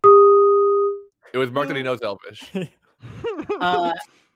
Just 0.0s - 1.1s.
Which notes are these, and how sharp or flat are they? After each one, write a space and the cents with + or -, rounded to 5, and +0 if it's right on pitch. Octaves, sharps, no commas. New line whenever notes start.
G4 +40 D#6 +0